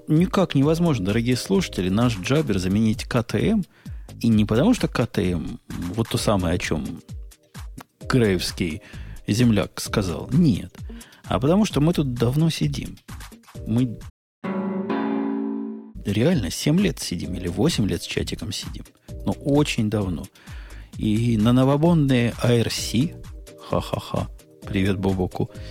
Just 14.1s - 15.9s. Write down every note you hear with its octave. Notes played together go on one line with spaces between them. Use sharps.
A2 F#3 G3
A3 C#4 F4 G4 B4